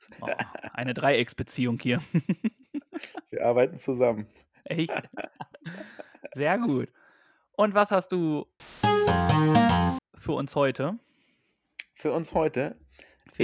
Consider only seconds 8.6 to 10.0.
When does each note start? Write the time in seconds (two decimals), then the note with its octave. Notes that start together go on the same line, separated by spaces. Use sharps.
8.84 G#4
9.07 F2
9.29 D#3
9.55 A#3
9.69 F2